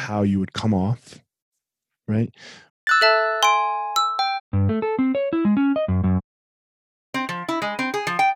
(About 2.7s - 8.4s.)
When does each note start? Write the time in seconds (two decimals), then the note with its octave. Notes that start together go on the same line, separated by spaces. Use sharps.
2.87 E6 F#6 A6
3.01 A4 E5 A5
3.43 G#5 C6 D7
3.96 E6
4.19 G5
4.53 G2
4.69 A3
4.82 A4
4.99 C4
5.15 C#5
5.33 E4
5.45 G#3
5.57 C#4
5.76 D#5
5.88 F#2
6.04 F#2
7.14 C4
7.29 F3
7.48 E4
7.62 G#3
7.79 C4
7.94 G#4
8.07 F3
8.19 G5